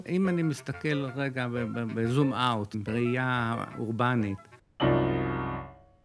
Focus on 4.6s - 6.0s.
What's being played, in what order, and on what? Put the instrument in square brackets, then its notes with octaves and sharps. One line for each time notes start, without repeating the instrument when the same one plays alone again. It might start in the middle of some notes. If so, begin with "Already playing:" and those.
[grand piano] C2 F#2 F3 D#4 D5 F#7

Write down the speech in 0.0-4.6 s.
אם אני מסתכל רגע בזום אאוט, בראייה אורבנית,